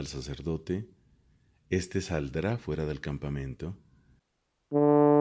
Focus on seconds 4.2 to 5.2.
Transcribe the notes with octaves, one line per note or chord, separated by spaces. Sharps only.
D3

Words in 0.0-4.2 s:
al sacerdote, éste saldrá fuera del campamento,